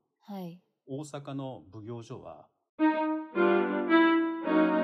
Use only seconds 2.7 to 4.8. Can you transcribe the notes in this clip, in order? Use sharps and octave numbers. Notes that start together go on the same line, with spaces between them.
D#4
G3 B3 D4 F4
E4
F#3 A#3 C#4 D#4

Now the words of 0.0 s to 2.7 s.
はい。大阪の奉行所は